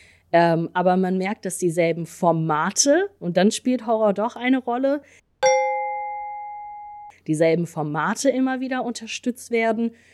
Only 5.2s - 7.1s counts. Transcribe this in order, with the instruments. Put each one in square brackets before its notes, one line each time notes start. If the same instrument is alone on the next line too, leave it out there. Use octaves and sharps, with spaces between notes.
[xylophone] C5 [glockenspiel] G#5 C7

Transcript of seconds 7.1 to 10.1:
dieselben Formate immer wieder unterstützt werden